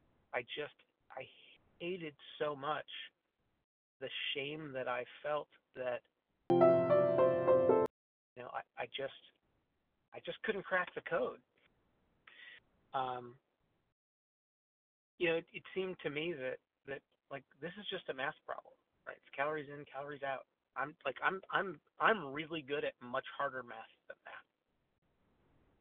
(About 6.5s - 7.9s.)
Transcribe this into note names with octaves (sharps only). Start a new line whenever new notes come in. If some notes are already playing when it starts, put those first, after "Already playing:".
Already playing: C3 F3 C4 F4 G5
E5
D5
C5
C5
A4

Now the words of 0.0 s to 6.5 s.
I just I hated so much the shame that I felt that